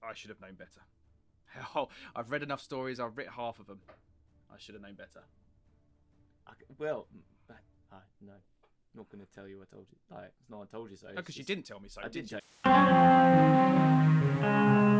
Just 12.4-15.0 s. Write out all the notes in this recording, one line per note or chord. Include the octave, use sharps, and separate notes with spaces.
F#3 C4
C#4
C4
F3
F3
D#3
F#3
D#3
D#3
C#3
C#3 G#3
C3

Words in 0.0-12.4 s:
I should have known better. Hell, I've read enough stories. I've written half of them. I should have known better. I, well, but, I, no. Not going to tell you I told you. Like, it's not I told you so. No, because you didn't tell me so. I did did tell